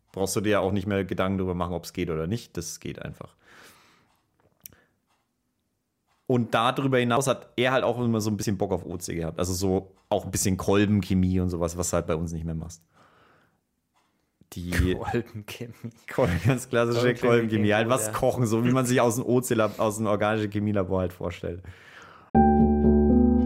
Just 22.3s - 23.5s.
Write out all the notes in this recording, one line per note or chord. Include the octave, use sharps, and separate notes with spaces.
D2 G5
D2
D2
B3